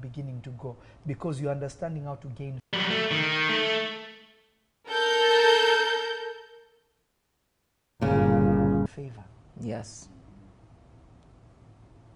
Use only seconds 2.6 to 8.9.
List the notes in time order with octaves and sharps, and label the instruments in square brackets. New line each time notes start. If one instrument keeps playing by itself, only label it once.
[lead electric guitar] F#3 G3
A3
D#3
A3
[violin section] A4 A#4 G6
[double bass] G1 [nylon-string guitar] A#2 C#3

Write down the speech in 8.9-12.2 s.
favor. Yes.